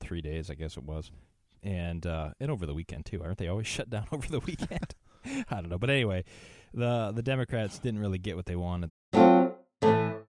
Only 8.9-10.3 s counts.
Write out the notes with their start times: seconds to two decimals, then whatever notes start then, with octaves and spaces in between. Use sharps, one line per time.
9.13 F#3 A3 C4 F4
9.82 A2 E3 A3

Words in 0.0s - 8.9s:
three days, I guess it was, and uh, and over the weekend too. Aren't they always shut down over the weekend? I don't know, but anyway, the the Democrats didn't really get what they wanted.